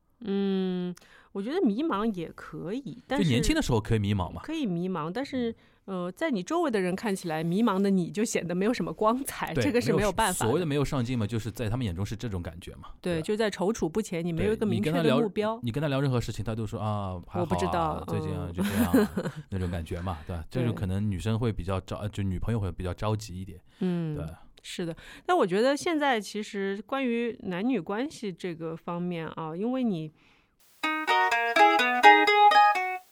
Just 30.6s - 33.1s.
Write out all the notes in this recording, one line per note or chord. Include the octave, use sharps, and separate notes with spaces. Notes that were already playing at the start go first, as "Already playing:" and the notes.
D#4
F#4 A#4 D#5
A#3
E4 G#4
B3
D#4 G#4
G#4
D#5 G#5
F#4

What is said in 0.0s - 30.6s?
嗯，我觉得迷茫也可以，但就是年轻的时候可以迷茫嘛。可以迷茫，但是呃，在你周围的人看起来，迷茫的你就显得没有什么光彩，这个是没有办法所谓的没有上进嘛，就是在他们眼中是这种感觉嘛。对，吧就在踌躇不前，你没有一个明确的目标。你跟他聊任何事情，他都说啊，还我不知道最近啊嗯就这样啊那种感觉嘛，对吧？这种可能女生会比较着，呃就女朋友会比较着急一点，嗯，对。是的，但我觉得现在其实关于男女关系这个方面啊，因为你，